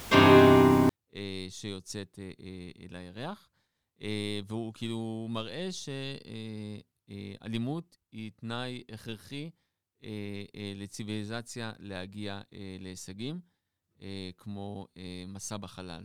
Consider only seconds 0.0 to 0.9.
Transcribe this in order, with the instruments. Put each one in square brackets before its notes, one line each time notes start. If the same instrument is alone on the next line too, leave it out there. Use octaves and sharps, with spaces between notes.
[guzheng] E2 G2 C3 D#4 F#4 C5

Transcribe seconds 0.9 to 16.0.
אה, שיוצאת אה, אה, אל הירח. אה, והוא כאילו מראה שאלימות היא תנאי הכרחי אה, אה, לציוויליזציה להגיע אה, להישגים, אה, כמו אה, מסע בחלל.